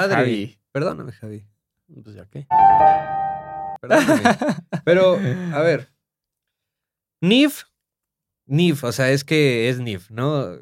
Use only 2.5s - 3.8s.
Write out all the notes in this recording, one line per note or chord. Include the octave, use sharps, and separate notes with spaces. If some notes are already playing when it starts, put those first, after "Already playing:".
Already playing: F#5 A5
G5
A5
D#5 G5